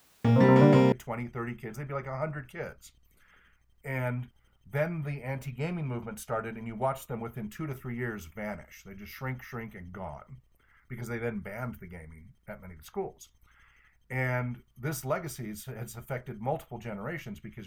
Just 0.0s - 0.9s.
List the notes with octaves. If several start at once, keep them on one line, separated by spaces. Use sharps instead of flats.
A#2 A#3
C3
G3
C3
A#3
D3
C3 A#3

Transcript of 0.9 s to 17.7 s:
20, 30 kids. They'd be like 100 kids. And then the anti-gaming movement started, and you watched them within two to three years vanish. They just shrink, shrink, and gone because they then banned the gaming at many schools. And this legacy has affected multiple generations because